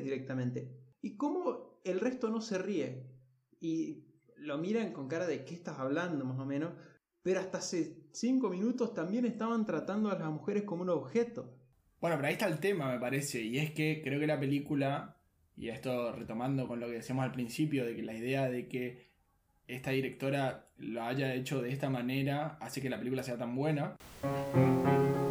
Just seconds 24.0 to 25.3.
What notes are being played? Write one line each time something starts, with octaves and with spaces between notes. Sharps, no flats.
C#3 C#4
C3 F3
C#3 G#4
G#4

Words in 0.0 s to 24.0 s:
directamente. Y cómo el resto no se ríe. Y lo miran con cara de ¿qué estás hablando más o menos? Pero hasta hace cinco minutos también estaban tratando a las mujeres como un objeto. Bueno, pero ahí está el tema, me parece, y es que creo que la película, y esto retomando con lo que decíamos al principio, de que la idea de que esta directora lo haya hecho de esta manera hace que la película sea tan buena,